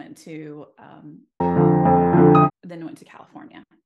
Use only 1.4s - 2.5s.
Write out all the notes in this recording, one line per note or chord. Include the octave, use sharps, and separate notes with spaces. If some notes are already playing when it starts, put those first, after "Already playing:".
Already playing: F2 A#5
D3 F3
F2
D3 F3
D#6